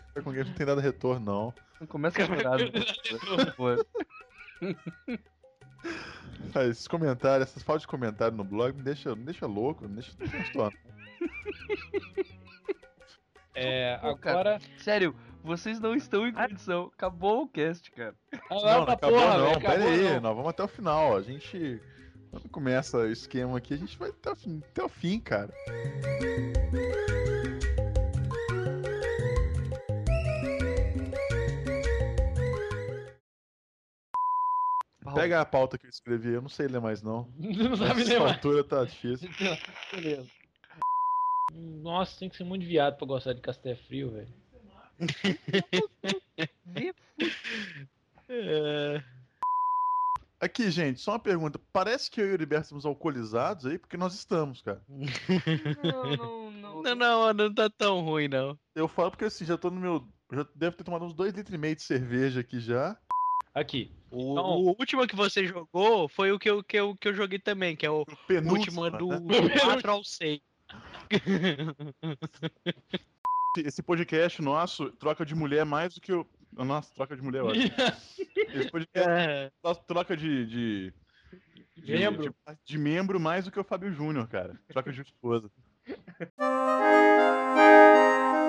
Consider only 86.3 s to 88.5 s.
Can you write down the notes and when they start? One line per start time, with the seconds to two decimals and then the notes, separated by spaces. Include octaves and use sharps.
86.40 C4 D5
86.67 D#5
86.79 D#4 G#4
86.92 D#5
87.17 C4 F5
87.55 D#4 G#4 G5
87.94 C4 A#5
88.32 D#4